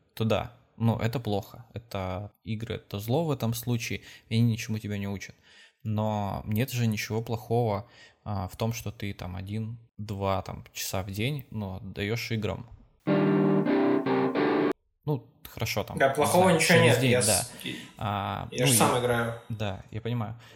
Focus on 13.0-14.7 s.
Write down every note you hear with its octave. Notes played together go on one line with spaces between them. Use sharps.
D#3 G3 D4
C4 D4 E4 G4
C4 C#4 G4 A#4
D4 E4 F#4 G4 A4 B4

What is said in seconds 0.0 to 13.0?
то да, ну это плохо. Это игры, это зло в этом случае, и они ничему тебя не учат. Но нет же ничего плохого а, в том, что ты там один-два там часа в день, но даешь играм.